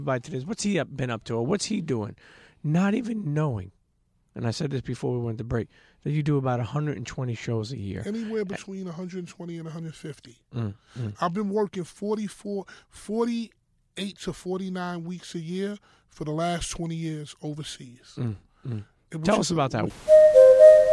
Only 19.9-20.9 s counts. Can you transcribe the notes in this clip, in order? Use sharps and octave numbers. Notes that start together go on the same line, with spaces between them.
D#5
C5
D#5